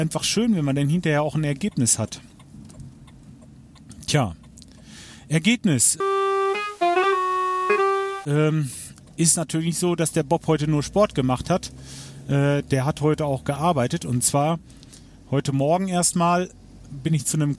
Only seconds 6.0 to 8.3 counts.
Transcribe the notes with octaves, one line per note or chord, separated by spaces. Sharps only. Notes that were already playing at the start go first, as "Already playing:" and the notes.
Already playing: G4
G#4
F4
F#4
G4
F#4
G#4
G4